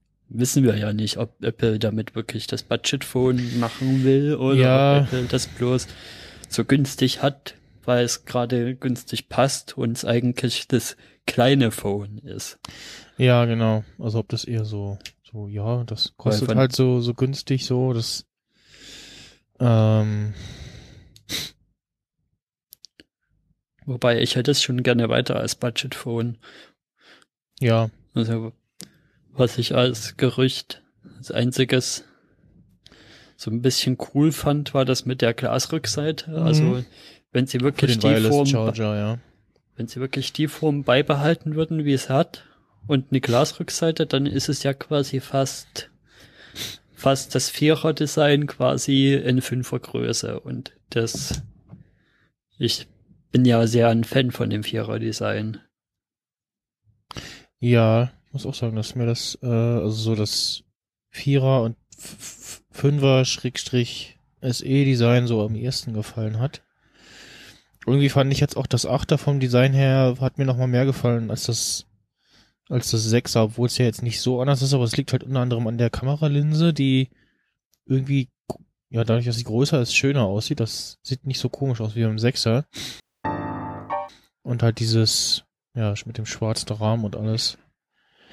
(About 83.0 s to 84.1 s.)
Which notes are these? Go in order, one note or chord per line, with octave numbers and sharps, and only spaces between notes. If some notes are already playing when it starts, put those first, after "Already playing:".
G#1 F2 D4 A5 A#6
D5 G5 A5 A#5 C#6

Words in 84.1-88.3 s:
und halt dieses ja mit dem schwarzen Rahmen und alles.